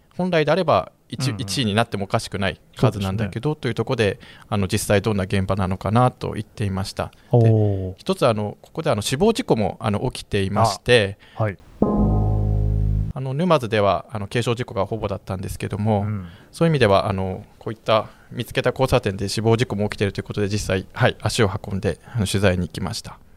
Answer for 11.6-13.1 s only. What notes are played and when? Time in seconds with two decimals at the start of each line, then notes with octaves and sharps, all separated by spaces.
11.82 G#3
11.97 G#1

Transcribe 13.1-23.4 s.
あの沼津ではあの軽傷事故がほぼだったんですけども、うん。そういう意味ではあのこういった見つけた交差点で死亡事故も起きているということで実際、はい、足を運んであの取材に行きました。